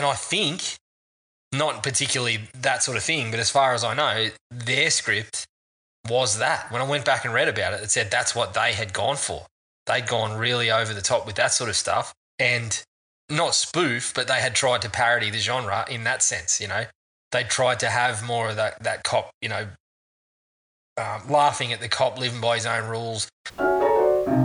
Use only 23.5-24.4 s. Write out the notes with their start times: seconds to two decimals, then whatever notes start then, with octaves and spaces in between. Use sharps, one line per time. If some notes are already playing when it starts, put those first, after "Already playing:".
23.58 C#4 F#4 E5 F6
23.80 G#4 A4 C#5 A#5
23.96 F#4 C5 D5
24.26 B1 C3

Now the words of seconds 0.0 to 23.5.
and I think not particularly that sort of thing, but as far as I know, their script was that. When I went back and read about it, it said that's what they had gone for. They'd gone really over the top with that sort of stuff. And not spoof, but they had tried to parody the genre in that sense. You know, they tried to have more of that that cop, you know, um, laughing at the cop living by his own rules,